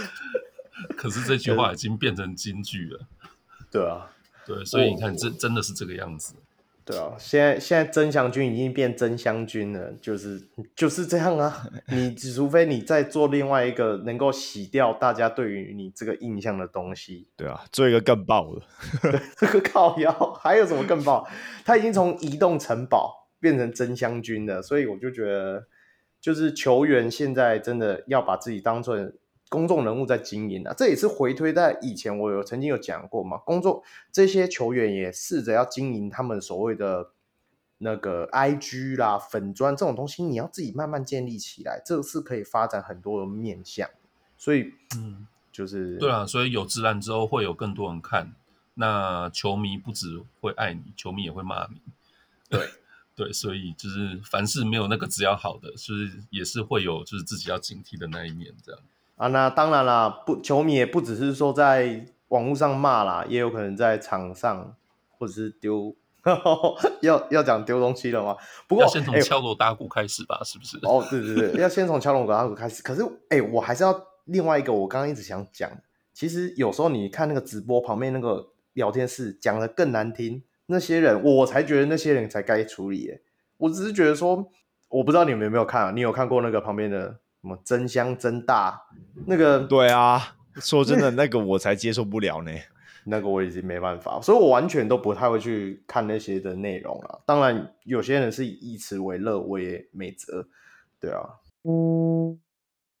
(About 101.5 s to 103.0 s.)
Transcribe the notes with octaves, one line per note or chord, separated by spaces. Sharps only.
E3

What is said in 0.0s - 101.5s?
可是这句话已经变成金句了。对啊，对，所以你看，这真的是这个样子。对啊，现在现在真祥军已经变真香君了，就是就是这样啊。你除非你再做另外一个能够洗掉大家对于你这个印象的东西。对啊，做一个更爆的。这个靠腰还有什么更爆？他已经从移动城堡变成真香君了，所以我就觉得，就是球员现在真的要把自己当做。公众人物在经营啊，这也是回推在以前，我有曾经有讲过嘛。工作这些球员也试着要经营他们所谓的 那个 IG 啦、粉砖这种东西，你要自己慢慢建立起来，这是可以发展很多的面向。所以，嗯，就是对啊，所以有自然之后会有更多人看，那球迷不只会爱你，球迷也会骂你。对对，所以就是凡事没有那个只要好的，就是也是会有就是自己要警惕的那一面，这样。啊，那当然啦，不，球迷也不只是说在网络上骂啦，也有可能在场上或者是丢，要要讲丢东西了吗？不过要先从敲锣打鼓开始吧，欸、是不是？哦，对对对，要先从敲锣打鼓开始。可是，哎、欸，我还是要另外一个，我刚刚一直想讲，其实有时候你看那个直播旁边那个聊天室讲的更难听，那些人我才觉得那些人才该处理。哎，我只是觉得说，我不知道你们有没有看啊？你有看过那个旁边的？什么真香真大那个？对啊，说真的， 那个我才接受不了呢。那个我已经没办法，所以我完全都不太会去看那些的内容了。当然，有些人是以此为乐，我也没辙。对啊，